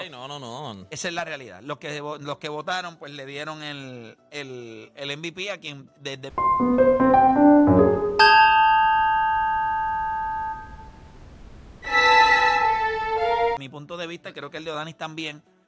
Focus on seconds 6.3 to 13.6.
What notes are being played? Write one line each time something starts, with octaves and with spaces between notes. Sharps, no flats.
C6
B3
C5
C4
G5
D4
F#2
G#4
A5 D#6 G6 G#6 F7 G7
B4 G#5 A5 E6 B6
A4
A#4 F5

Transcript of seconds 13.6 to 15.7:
mi punto de vista, creo que el de Odanis también,